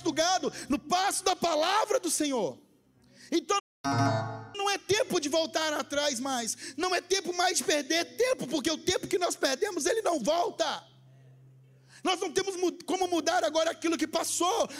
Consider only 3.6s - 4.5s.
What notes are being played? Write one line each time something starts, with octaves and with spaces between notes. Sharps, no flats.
C#3
A#2
C#3
A2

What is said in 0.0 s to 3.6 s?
do gado, no passo da palavra do Senhor. Então